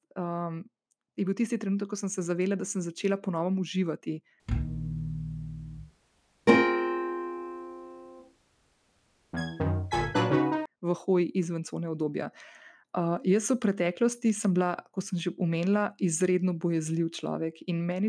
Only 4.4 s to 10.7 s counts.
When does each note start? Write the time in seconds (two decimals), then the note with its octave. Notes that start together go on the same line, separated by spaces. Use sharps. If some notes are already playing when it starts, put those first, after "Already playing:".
4.48 A#1 D#3
6.47 C4 F4 G#4 A#4
9.33 E2 G#6
9.60 F#2 D#3
9.91 G1 A#2 A4 G#5 G#6 B6
10.15 A#2 F#3 D4 B4 F#6
10.30 C#3 D#4 F#4 B4
10.52 D#4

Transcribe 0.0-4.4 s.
Um, je bil tisti trenutek, ko sem se zavedala, da sem začela ponovno uživati